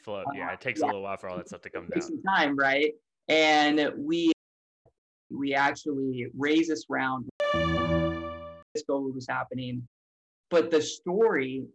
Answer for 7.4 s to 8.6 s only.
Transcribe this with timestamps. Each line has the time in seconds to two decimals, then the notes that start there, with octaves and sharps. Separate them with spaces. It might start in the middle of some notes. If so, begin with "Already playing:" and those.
Already playing: D5
7.53 E2
7.77 E2